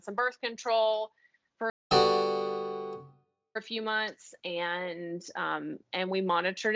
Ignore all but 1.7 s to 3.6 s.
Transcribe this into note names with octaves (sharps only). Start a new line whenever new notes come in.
D3 G3 B3 F#4 D5